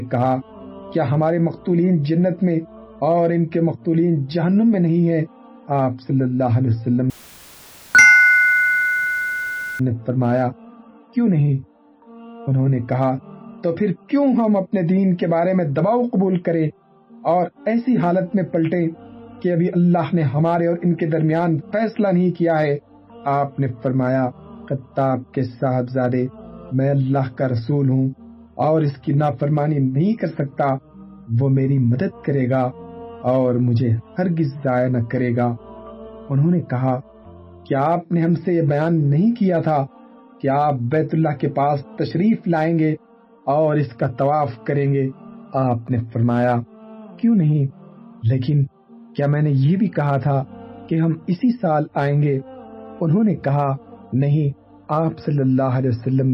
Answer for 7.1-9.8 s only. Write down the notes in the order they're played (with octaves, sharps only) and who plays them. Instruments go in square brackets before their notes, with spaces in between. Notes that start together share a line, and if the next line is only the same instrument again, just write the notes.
[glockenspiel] F#6 C7